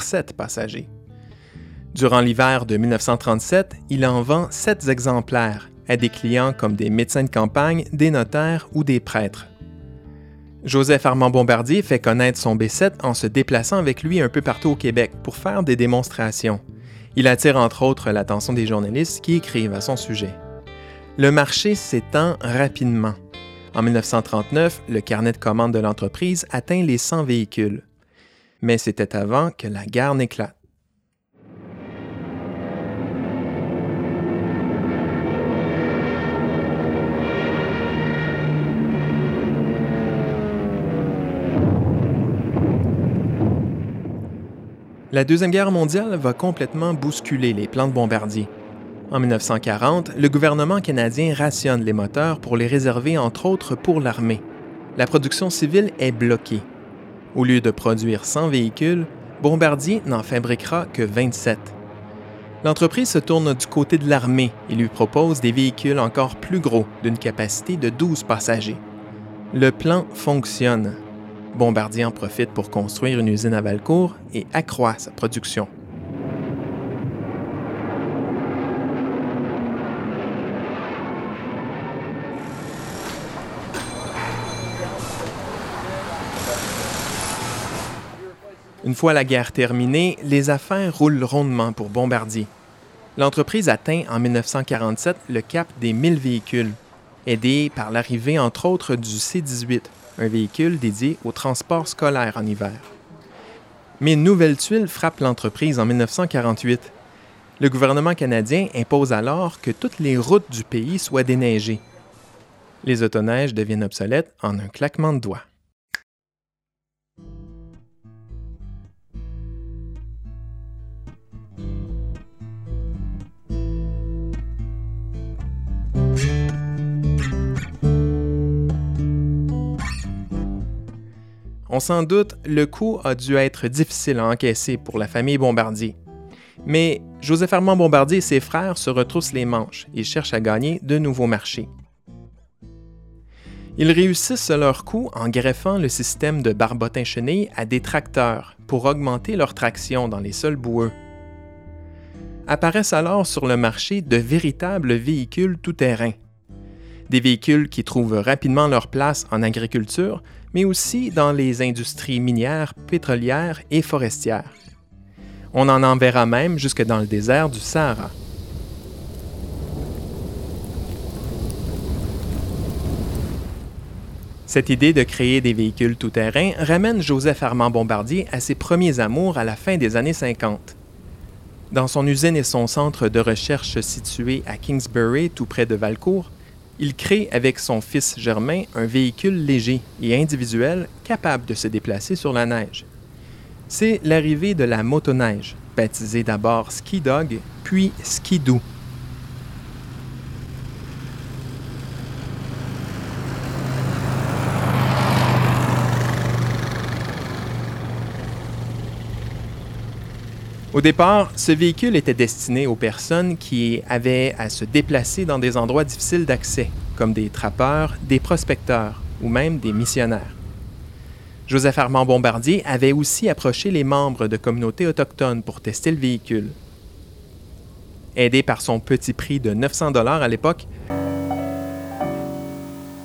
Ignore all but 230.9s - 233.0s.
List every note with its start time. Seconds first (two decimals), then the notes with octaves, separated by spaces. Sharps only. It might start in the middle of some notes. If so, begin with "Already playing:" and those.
Already playing: F#2 C#3 E3 D5 F#5
231.06 D5
231.31 F#5
231.38 C#5 E5
231.91 G5
232.00 E2 C#3 F#3 D5 F#5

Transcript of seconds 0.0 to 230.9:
7 passagers. Durant l'hiver de 1937, il en vend 7 exemplaires à des clients comme des médecins de campagne, des notaires ou des prêtres. Joseph Armand Bombardier fait connaître son B7 en se déplaçant avec lui un peu partout au Québec pour faire des démonstrations. Il attire entre autres l'attention des journalistes qui écrivent à son sujet. Le marché s'étend rapidement. En 1939, le carnet de commandes de l'entreprise atteint les 100 véhicules. Mais c'était avant que la guerre n'éclate. La Deuxième Guerre mondiale va complètement bousculer les plans de bombardier. En 1940, le gouvernement canadien rationne les moteurs pour les réserver entre autres pour l'armée. La production civile est bloquée au lieu de produire 100 véhicules, Bombardier n'en fabriquera que 27. L'entreprise se tourne du côté de l'armée et lui propose des véhicules encore plus gros, d'une capacité de 12 passagers. Le plan fonctionne. Bombardier en profite pour construire une usine à Valcourt et accroît sa production. Une fois la guerre terminée, les affaires roulent rondement pour Bombardier. L'entreprise atteint en 1947 le cap des 1000 véhicules, aidé par l'arrivée entre autres du C-18, un véhicule dédié au transport scolaire en hiver. Mais une nouvelle tuile frappe l'entreprise en 1948. Le gouvernement canadien impose alors que toutes les routes du pays soient déneigées. Les autoneiges deviennent obsolètes en un claquement de doigts. On s'en doute, le coup a dû être difficile à encaisser pour la famille Bombardier. Mais Joseph Armand Bombardier et ses frères se retroussent les manches et cherchent à gagner de nouveaux marchés. Ils réussissent leur coup en greffant le système de barbotin chenille à des tracteurs pour augmenter leur traction dans les sols boueux. Apparaissent alors sur le marché de véritables véhicules tout-terrain. Des véhicules qui trouvent rapidement leur place en agriculture mais aussi dans les industries minières, pétrolières et forestières. On en enverra même jusque dans le désert du Sahara. Cette idée de créer des véhicules tout-terrain ramène Joseph Armand Bombardier à ses premiers amours à la fin des années 50. Dans son usine et son centre de recherche situé à Kingsbury, tout près de Valcourt, il crée avec son fils Germain un véhicule léger et individuel capable de se déplacer sur la neige. C'est l'arrivée de la motoneige, baptisée d'abord Ski Dog, puis Skidoo. Au départ, ce véhicule était destiné aux personnes qui avaient à se déplacer dans des endroits difficiles d'accès, comme des trappeurs, des prospecteurs ou même des missionnaires. Joseph Armand Bombardier avait aussi approché les membres de communautés autochtones pour tester le véhicule. Aidé par son petit prix de 900 dollars à l'époque,